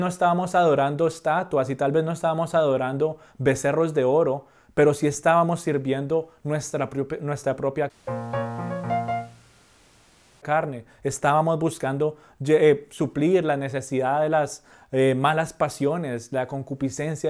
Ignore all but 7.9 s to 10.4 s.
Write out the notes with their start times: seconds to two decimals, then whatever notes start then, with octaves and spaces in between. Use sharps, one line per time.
8.07 A#2 C5
8.33 A#2 C#5
8.58 F3
8.70 C#5
8.83 A#2
8.90 F5
9.08 F5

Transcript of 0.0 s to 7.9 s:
no estábamos adorando estatuas y tal vez no estábamos adorando becerros de oro, pero si estábamos sirviendo nuestra, nuestra propia